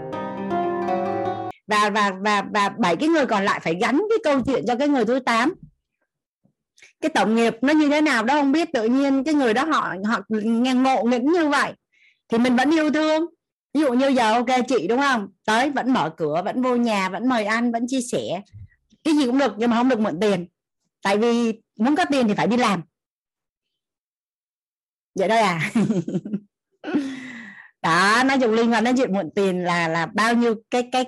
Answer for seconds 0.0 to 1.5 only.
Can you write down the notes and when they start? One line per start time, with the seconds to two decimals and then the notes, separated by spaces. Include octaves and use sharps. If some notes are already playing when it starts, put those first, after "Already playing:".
Already playing: C3 D#3
0.13 G3 D#4
0.37 G3
0.50 F4
0.63 G3
0.82 G4
0.88 F#3 F#4
1.05 G4
1.12 A2
1.25 F#4